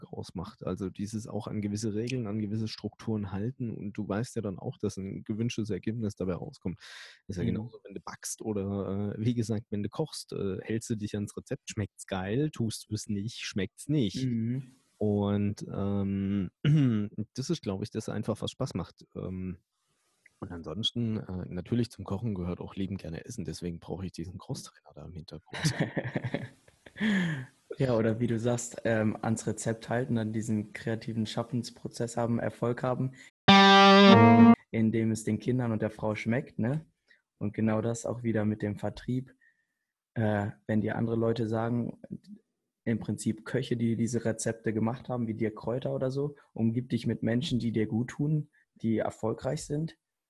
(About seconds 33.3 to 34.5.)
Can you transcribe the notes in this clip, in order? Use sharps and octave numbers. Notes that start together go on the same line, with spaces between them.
G3
A2 A#3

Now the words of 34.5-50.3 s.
indem es den Kindern und der Frau schmeckt, ne? Und genau das auch wieder mit dem Vertrieb. Äh, wenn dir andere Leute sagen, im Prinzip Köche, die diese Rezepte gemacht haben, wie dir Kräuter oder so, umgib dich mit Menschen, die dir gut tun, die erfolgreich sind